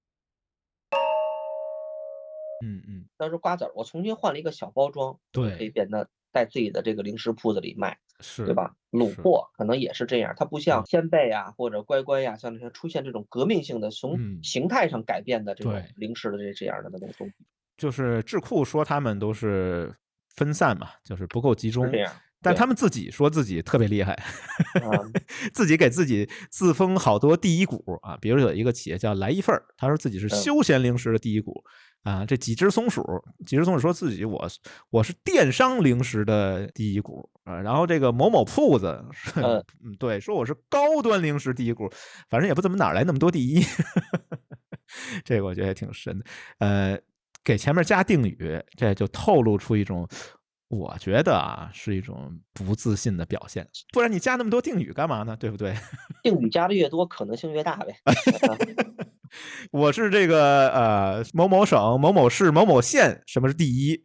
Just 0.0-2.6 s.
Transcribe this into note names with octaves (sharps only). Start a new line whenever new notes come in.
C#5 D#5 A5 A#5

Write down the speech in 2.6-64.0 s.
嗯嗯。当时瓜子儿，我重新换了一个小包装，对，可以变得在自己的这个零食铺子里卖，是对吧？卤货可能也是这样，它不像鲜贝啊或者乖乖呀，像这些出现这种革命性的从形态上改变的这种零食的这这样的那种东西。就是智库说他们都是分散嘛，就是不够集中。但他们自己说自己特别厉害，自己给自己自封好多第一股啊。比如有一个企业叫来一份儿，他说自己是休闲零食的第一股啊。这几只松鼠，几只松鼠说自己我我是电商零食的第一股啊。然后这个某某铺子，嗯，对，说我是高端零食第一股，反正也不怎么哪来那么多第一。这个我觉得也挺神的，呃。给前面加定语，这就透露出一种，我觉得啊，是一种不自信的表现。不然你加那么多定语干嘛呢？对不对？定语加的越多，可能性越大呗。我是这个呃某某省某某市某某县，什么是第一？